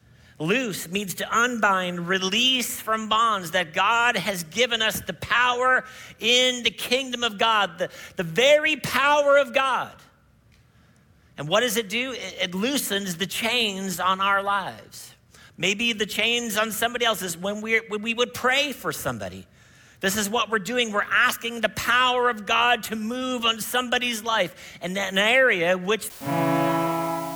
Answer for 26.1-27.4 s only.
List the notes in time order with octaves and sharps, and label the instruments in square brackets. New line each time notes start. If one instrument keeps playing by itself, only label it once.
[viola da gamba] C#3 E3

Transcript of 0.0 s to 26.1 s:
Loose means to unbind, release from bonds that God has given us the power in the kingdom of God, the, the very power of God. And what does it do? It, it loosens the chains on our lives. Maybe the chains on somebody else's when, we when we would pray for somebody. This is what we're doing. We're asking the power of God to move on somebody's life in an area which